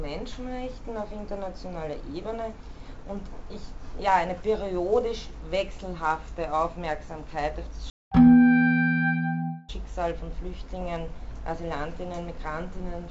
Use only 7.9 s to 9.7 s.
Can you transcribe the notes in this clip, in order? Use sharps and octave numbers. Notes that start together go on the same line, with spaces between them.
E3 B3 G5